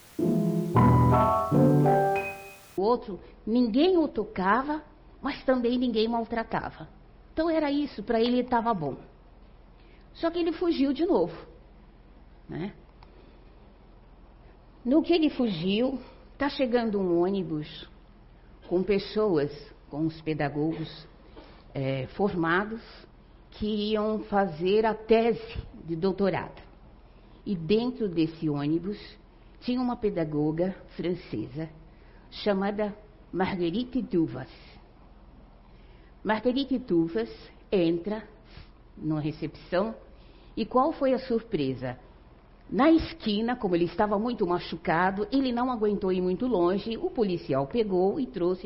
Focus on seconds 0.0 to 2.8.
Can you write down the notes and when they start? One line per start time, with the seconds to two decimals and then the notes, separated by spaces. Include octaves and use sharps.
0.19 E3 F3 G#3
0.74 B1 E2 G2 B5
1.11 D#5 E5 F#5 A5 C#6 E6
1.51 D3 F#3 B3 C5
1.82 G4 D5 G5
2.16 D#7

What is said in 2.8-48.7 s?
outro, ninguém o tocava, mas também ninguém maltratava. Então era isso, para ele estava bom. Só que ele fugiu de novo. Né? No que ele fugiu, está chegando um ônibus com pessoas, com os pedagogos é, formados, que iam fazer a tese de doutorado. E dentro desse ônibus tinha uma pedagoga francesa chamada Marguerite Duvas. Marguerite Tufas entra na recepção e qual foi a surpresa? Na esquina, como ele estava muito machucado, ele não aguentou ir muito longe, o policial pegou e trouxe